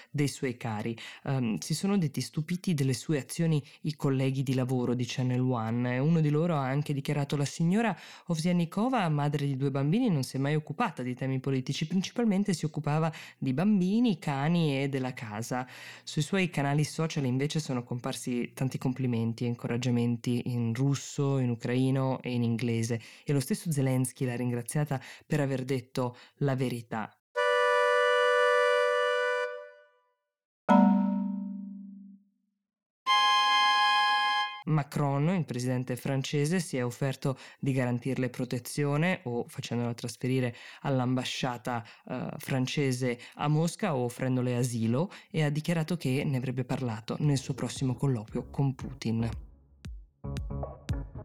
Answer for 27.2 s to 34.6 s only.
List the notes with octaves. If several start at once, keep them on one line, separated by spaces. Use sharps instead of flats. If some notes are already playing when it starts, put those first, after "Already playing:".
B4 D5
G3 A3 B3 D5 A#5 B5
G#5 C6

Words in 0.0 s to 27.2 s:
dei suoi cari. Um, si sono detti stupiti delle sue azioni i colleghi di lavoro di Channel One. Uno di loro ha anche dichiarato la signora Ovsianikova, madre di due bambini, non si è mai occupata di temi politici, principalmente si occupava di bambini, cani e della casa. Sui suoi canali social invece sono comparsi tanti complimenti e incoraggiamenti in russo, in ucraino e in inglese e lo stesso Zelensky l'ha ringraziata per aver detto la verità.